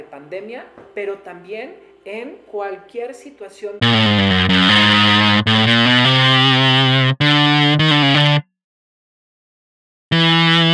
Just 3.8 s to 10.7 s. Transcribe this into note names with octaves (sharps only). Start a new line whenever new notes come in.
A#2
A2
G#2
G2
F#2
F#2
G#2
A2
A#2
B2
C3
D3
D#3
D3
C#3
D3
E3